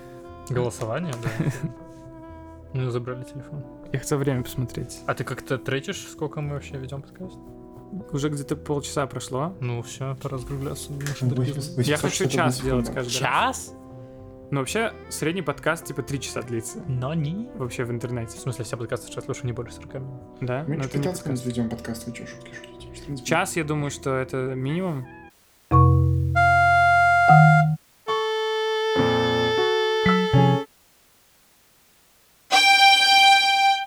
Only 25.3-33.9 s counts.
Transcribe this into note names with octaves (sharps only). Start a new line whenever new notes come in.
F2 C3 C#6
F5
D#3 F#5
A4 C#6
F2 A#2
F#4
F#3 E6 B6
C3 F3 C#4 G#4
G5